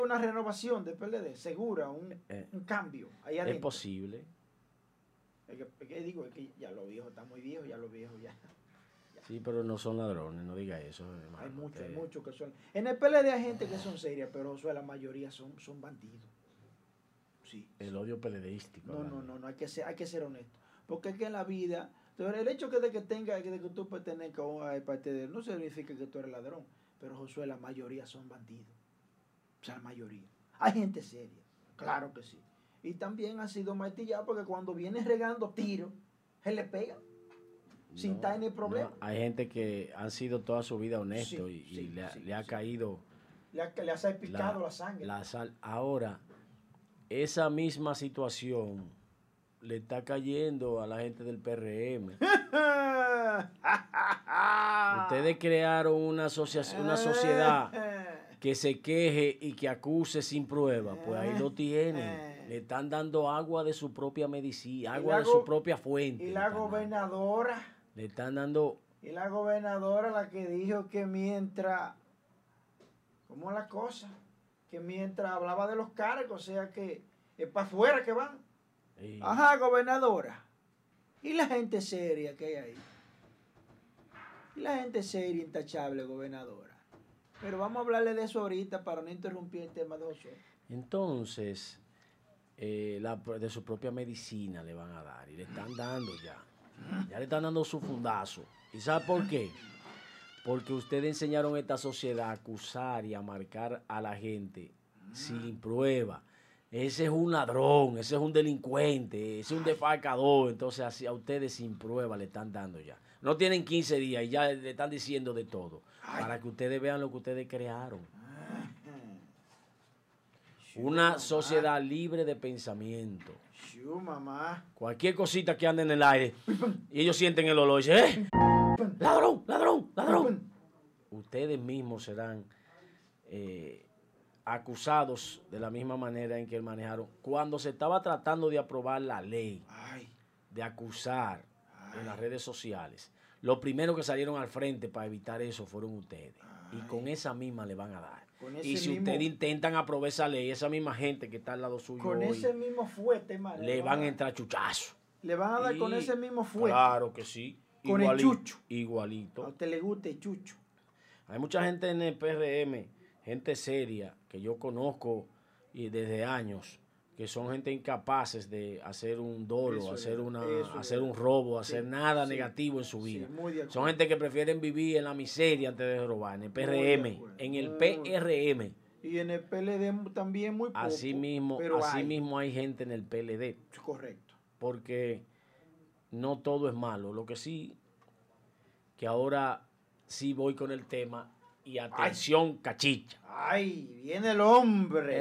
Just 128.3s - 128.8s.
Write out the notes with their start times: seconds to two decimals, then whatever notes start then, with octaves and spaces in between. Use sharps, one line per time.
128.33 A#1 A#2 F3 A#5
128.41 G#5
128.48 A#5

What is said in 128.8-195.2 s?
¡eh! ¡Ladrón! ¡Ladrón! ¡Ladrón! Ustedes mismos serán eh, acusados de la misma manera en que manejaron. Cuando se estaba tratando de aprobar la ley de acusar en las redes sociales, los primeros que salieron al frente para evitar eso fueron ustedes. Y con esa misma le van a dar. Y si mismo- ustedes intentan aprobar esa ley, esa misma gente que está al lado suyo con hoy, ese mismo fuerte, hermano. le van a entrar chuchazos. Le van a dar con ese mismo fuerte. Claro que sí. Con el chucho. A Igualito. usted le gusta el chucho. Hay mucha gente en el PRM, gente seria, que yo conozco y desde años, que son gente incapaces de hacer un dolo, Eso hacer, una, es hacer un robo, Sí, hacer nada sí, negativo en su vida. son gente que prefieren vivir en la miseria antes de robar, en el PRM, en el PRM. Y en el PLD también muy poco. Así mismo, pero así hay. mismo hay gente en el PLD. Correcto. porque no todo es malo. Lo que sí, que ahora sí voy con el tema y atención, cachicha. Ay, viene el hombre.